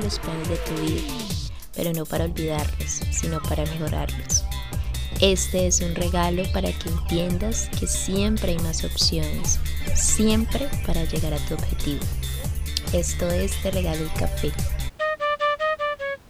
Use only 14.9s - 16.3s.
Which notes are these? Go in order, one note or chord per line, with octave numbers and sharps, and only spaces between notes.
D#5
D5
D5
D#5
D5
C#5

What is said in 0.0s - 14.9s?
los planes de tu vida, pero no para olvidarlos, sino para mejorarlos. Este es un regalo para que entiendas que siempre hay más opciones, siempre para llegar a tu objetivo. Esto es Te Regalo el Café.